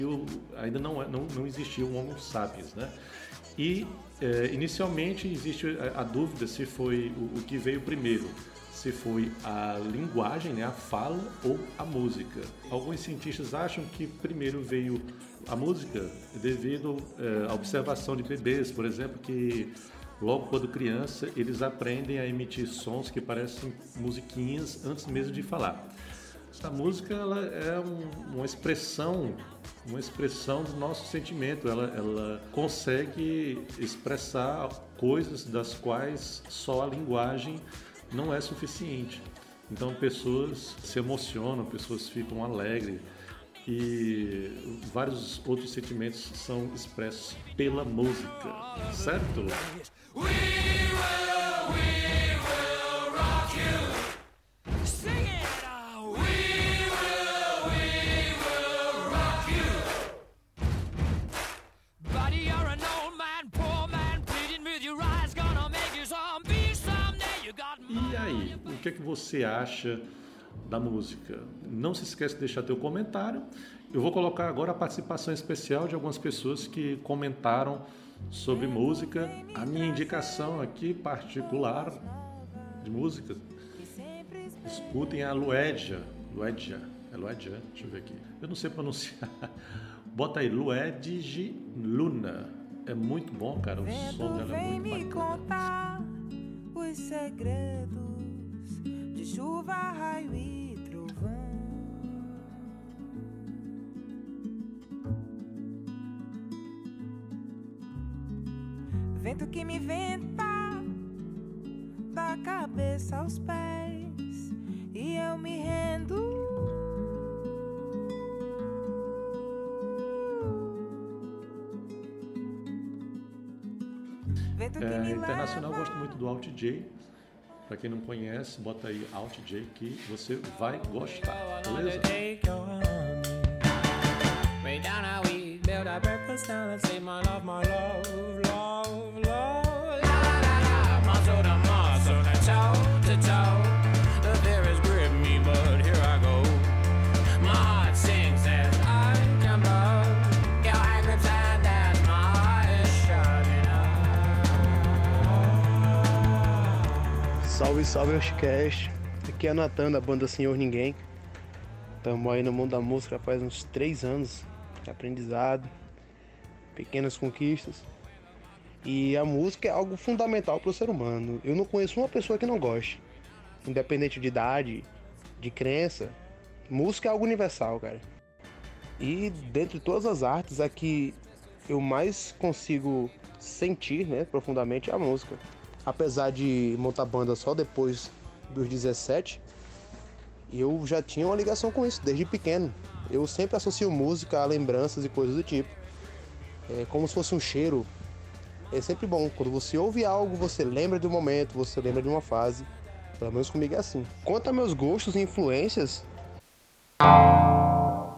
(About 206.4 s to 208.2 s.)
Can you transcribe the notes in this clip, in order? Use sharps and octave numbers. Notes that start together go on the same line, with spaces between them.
F2 A#2 D3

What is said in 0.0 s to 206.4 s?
o, ainda não, não, não existia o Homo sapiens, né? E é, inicialmente existe a, a dúvida se foi o, o que veio primeiro, se foi a linguagem, né, a fala ou a música. Alguns cientistas acham que primeiro veio a música devido é, à observação de bebês, por exemplo, que logo quando criança eles aprendem a emitir sons que parecem musiquinhas antes mesmo de falar. A música ela é um- uma expressão, uma expressão do nosso sentimento. Ela, ela consegue expressar coisas das quais só a linguagem não é suficiente. Então pessoas se emocionam, pessoas ficam alegres e vários outros sentimentos são expressos pela música, certo? Sing você acha da música? Não se esqueça de deixar teu comentário. Eu vou colocar agora a participação especial de algumas pessoas que comentaram sobre música. A minha indicação aqui particular de música, escutem a Luedja. Luedja. É Luedja? Deixa eu ver aqui. Eu não sei pronunciar. Bota aí, Luedji Luna. É muito bom, cara. O som dela é vem muito me bacana. contar os segredos chuva, raio e trovão. Vento que me venta da cabeça aos pés e eu me rendo. Vento que É, me internacional gosto muito do Alt J. Pra quem não conhece, bota aí Alt J que você vai gostar, beleza? Salve, Oshcast. Aqui é Natan da banda Senhor Ninguém. Estamos aí no mundo da música faz uns três anos. de Aprendizado, pequenas conquistas. E a música é algo fundamental para o ser humano. Eu não conheço uma pessoa que não goste. Independente de idade, de crença. Música é algo universal, cara. E dentre todas as artes, a que eu mais consigo sentir né, profundamente é a música. Apesar de montar banda só depois dos 17, eu já tinha uma ligação com isso desde pequeno. Eu sempre associo música a lembranças e coisas do tipo. É como se fosse um cheiro. É sempre bom. Quando você ouve algo, você lembra um momento, você lembra de uma fase. Pelo menos comigo é assim. Quanto a meus gostos e influências,